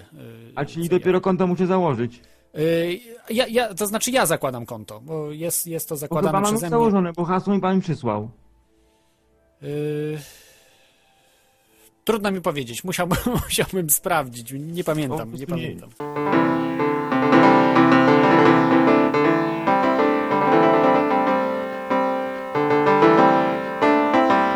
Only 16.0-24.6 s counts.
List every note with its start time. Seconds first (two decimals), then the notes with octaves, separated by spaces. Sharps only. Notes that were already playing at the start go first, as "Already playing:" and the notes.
Already playing: D3
16.16 D3
16.26 G3
16.32 C3 E3
16.79 D3
17.12 C3
17.22 D3
17.32 C3 E3
17.43 D3 G3
17.75 C3 E3
17.92 C3
18.07 D3
18.23 G3
18.31 E3
18.38 D3
18.45 C3 E3
18.71 C3 E3
18.87 A3 D4
19.14 D3
19.24 E3 A3
19.67 G3 C4
19.83 C4 E4
19.99 A3 D4
20.30 D3 G3
20.41 D3 G3
20.47 C4
20.52 E3 A3
20.63 C4 E4
20.73 A3 D4
20.84 G3 C4
20.94 A3 D4
21.10 G3 C4
21.27 G3 C4
21.90 G3 C4
22.55 D3
22.70 D3
22.86 D3 G3
23.02 E3 A3
23.17 G3 C4
23.82 A3 D4
24.13 C4 E4
24.30 G3 C4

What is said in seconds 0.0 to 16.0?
Yy, A czyli co ja- dopiero konto muszę założyć. Ja, ja, to znaczy ja zakładam konto, bo jest, jest to Bo chyba zakładane mam przeze mnie. założone, bo hasło mi pan przysłał. Yy, trudno mi powiedzieć, musiałbym, musiałbym sprawdzić, nie pamiętam, nie pamiętam.